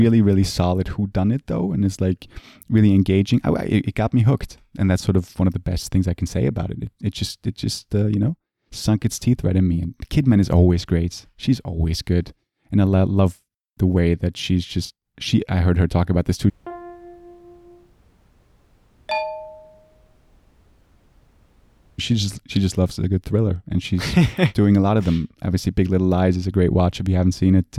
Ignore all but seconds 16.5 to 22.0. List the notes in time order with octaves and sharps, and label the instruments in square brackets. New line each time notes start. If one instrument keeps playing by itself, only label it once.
[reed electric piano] F4
[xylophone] D#5 A5